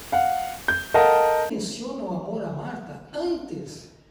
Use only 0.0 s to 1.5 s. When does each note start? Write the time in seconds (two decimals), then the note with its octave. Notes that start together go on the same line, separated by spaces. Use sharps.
0.12 F5 F#5
0.68 G6
0.94 A4 A#4 D#5 F5 F#5 A5